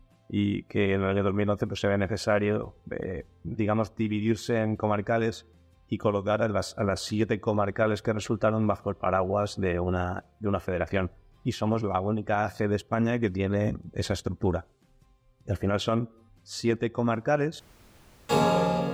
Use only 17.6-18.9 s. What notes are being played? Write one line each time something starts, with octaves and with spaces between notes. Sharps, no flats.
D#2 C#3 F3 A#3 C#4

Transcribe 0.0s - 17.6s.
y que en el año 2011 pues, se ve necesario, eh, digamos, dividirse en comarcales y colocar a las, a las siete comarcales que resultaron bajo el paraguas de una, de una federación y somos la única AC de España que tiene esa estructura. Y al final son siete comarcales,